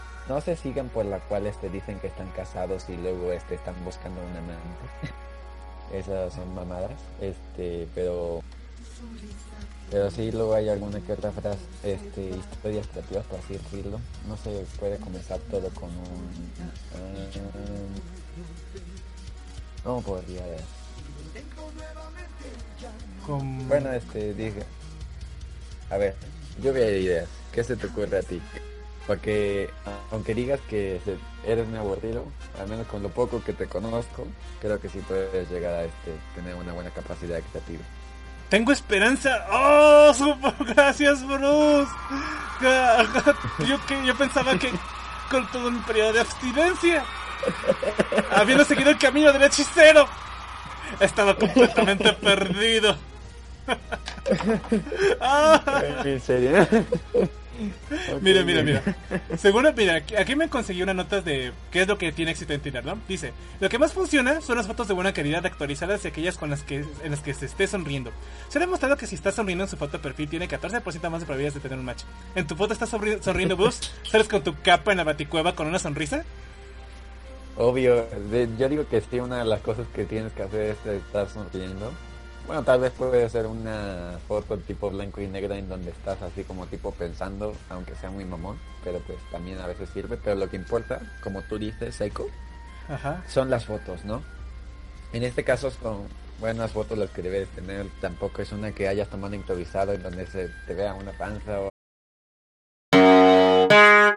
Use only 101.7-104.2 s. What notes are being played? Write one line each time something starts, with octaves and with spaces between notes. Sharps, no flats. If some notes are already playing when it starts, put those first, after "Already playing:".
F#2
G#3